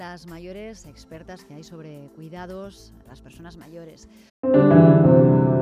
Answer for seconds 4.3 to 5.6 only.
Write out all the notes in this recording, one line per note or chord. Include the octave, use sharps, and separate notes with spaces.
C4
D3 G3 D4
F#2 E3 E4
D3 E3 D4
F#2 C3 C4
G3